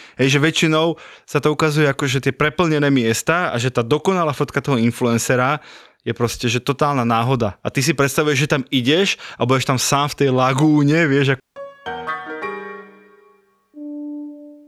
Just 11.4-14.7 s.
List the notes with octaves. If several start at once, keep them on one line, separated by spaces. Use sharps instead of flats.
C#5
E2 A#4 F#5 G6 G7
C#6 D#6 F6 G6 A6 B6
D#4 A#4
G3 G#4 C#6 A#6 D7
D4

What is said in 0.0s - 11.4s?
Hej, že väčšinou sa to ukazuje ako, že tie preplnené miesta a že tá dokonalá fotka toho influencera je proste, že totálna náhoda. A ty si predstavuješ, že tam ideš a budeš tam sám v tej lagúne, vieš,